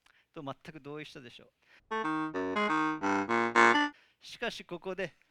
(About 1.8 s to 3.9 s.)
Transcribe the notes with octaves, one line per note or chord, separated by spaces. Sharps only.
A3
D#3
F#2
G#3
D#3
G2
A#2
A#2
D4